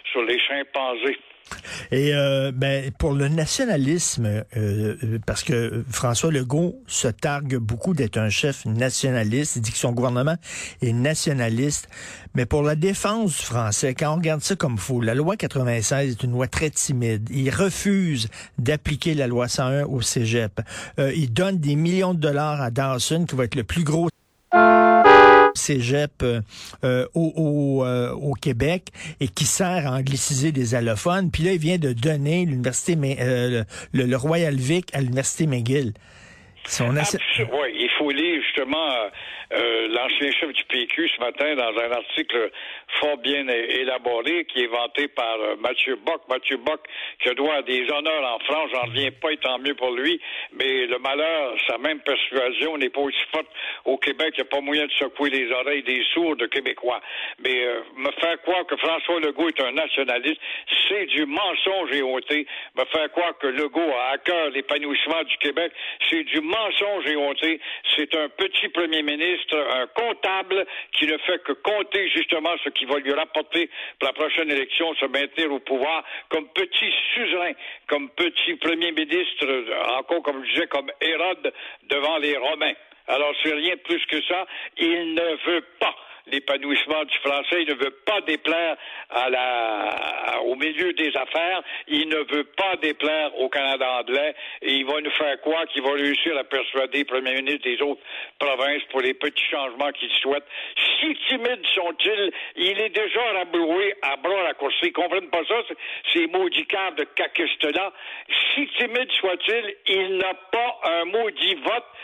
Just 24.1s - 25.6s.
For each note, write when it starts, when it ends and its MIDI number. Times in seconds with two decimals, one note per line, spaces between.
24.53 24.99 57
24.53 24.99 65
24.53 24.99 77
25.04 25.44 62
25.04 25.44 67
25.04 25.44 68
25.04 25.44 71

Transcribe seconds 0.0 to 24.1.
sur les chimpanzés. Et euh, ben, pour le nationalisme, euh, parce que François Legault se targue beaucoup d'être un chef nationaliste, il dit que son gouvernement est nationaliste, mais pour la défense du français, quand on regarde ça comme faux, la loi 96 est une loi très timide. Il refuse d'appliquer la loi 101 au cégep. Euh, il donne des millions de dollars à Dawson, qui va être le plus gros